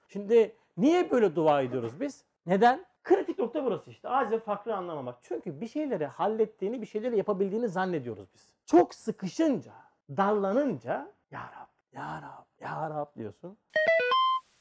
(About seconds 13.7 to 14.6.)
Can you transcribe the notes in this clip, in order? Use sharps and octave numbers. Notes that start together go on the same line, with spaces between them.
D#5
E5
B4
C6